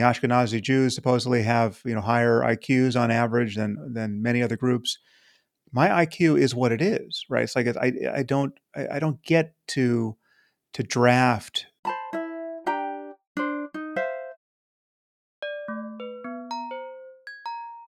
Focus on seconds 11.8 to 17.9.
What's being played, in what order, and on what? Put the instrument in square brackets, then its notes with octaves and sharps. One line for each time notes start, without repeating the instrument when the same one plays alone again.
[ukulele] C5 A5 B5
E4 E5
D4 G4 G5 A#5
D4 C5
D#4
C5 E5 F5
[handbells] D5
A3
B4
B3
A#5
C5
G#6
A#5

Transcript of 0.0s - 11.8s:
Ashkenazi Jews supposedly have you know higher IQs on average than than many other groups. My IQ is what it is, right? It's like I I don't I, don't get to to draft